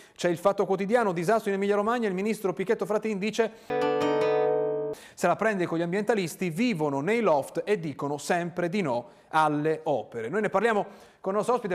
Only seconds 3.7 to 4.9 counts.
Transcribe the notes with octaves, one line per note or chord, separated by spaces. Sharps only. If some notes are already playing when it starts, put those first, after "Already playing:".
Already playing: D3 B3
D4
D3 D#4
B3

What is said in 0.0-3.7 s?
c'è il fatto quotidiano, disastro in Emilia Romagna. Il ministro Pichetto Fratin dice